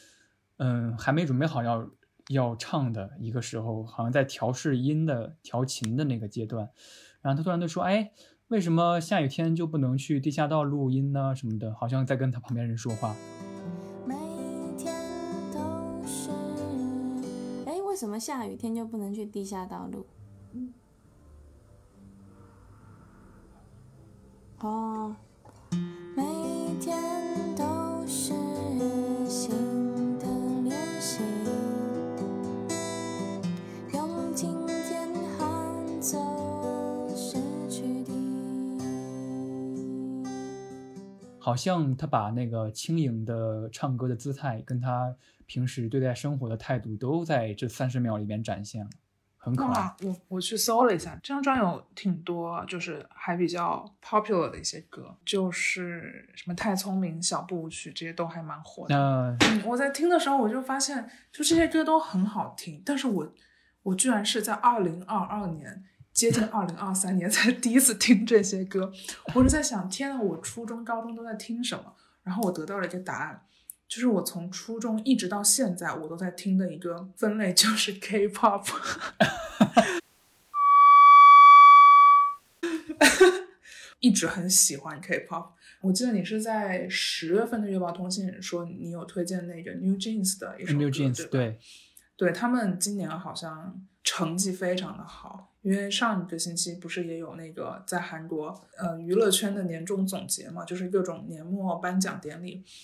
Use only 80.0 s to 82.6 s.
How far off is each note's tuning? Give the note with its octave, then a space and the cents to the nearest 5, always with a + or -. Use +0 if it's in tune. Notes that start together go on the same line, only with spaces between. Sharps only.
D6 -45